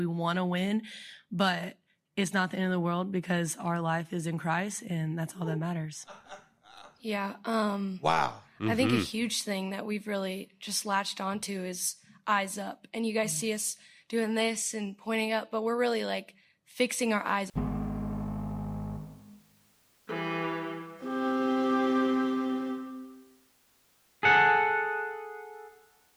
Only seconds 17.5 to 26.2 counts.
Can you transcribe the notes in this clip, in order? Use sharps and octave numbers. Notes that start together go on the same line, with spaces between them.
G#1 D#3 G#3 B3
E3 G3
C4 G4
G#4 A4 F#5